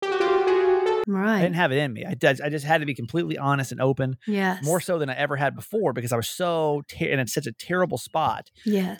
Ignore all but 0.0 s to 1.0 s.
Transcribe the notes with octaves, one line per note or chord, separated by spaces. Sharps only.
G4
F#4
F4 G4
F#4 G#4
A4